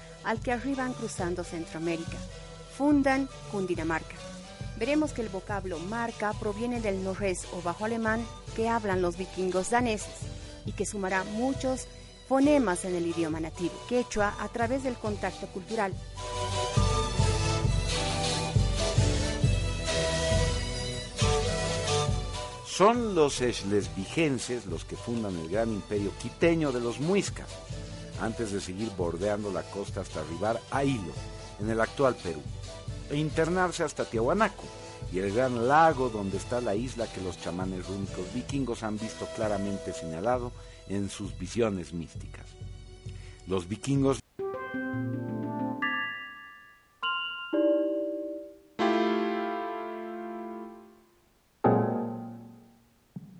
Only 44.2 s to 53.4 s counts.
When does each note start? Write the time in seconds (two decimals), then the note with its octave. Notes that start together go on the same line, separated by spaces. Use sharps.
44.39 G4
44.54 C5
44.74 C4
44.93 A#2
45.13 D4
45.29 A3
45.43 D4
45.59 C4
45.82 D6 G#6 A6 B6 F7
47.03 C6 F6 F7 F#7
47.53 D#4 E4 G4 D5
48.79 A3 E4 F4 G4
51.64 A#2 F#3 G#3 C4 G#4 A4